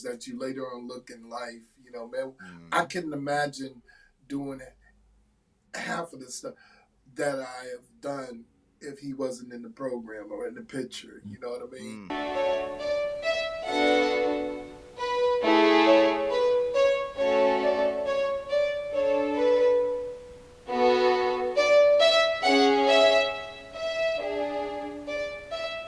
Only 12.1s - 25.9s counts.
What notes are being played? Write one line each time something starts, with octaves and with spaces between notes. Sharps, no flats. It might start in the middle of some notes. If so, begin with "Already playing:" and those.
Already playing: A3 D4 F#4 A4
C#5
D5
E5
B3 D4 F#4 A4 F#5
B4
A3 E4 G#4
C#5
B4
C#5
A3 C#4 F#4 A4 C#5
D5
C#5
D5
D4 A4 C#5
B4
B3 F#4 A4
D5
E5
C#4 G#4 F#5
E5
E5
D4 G#4
D5
E5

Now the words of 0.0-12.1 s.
that you later on look in life. You know, man, Mm. I couldn't imagine doing half of the stuff that I have done if he wasn't in the program or in the picture. You know what I mean?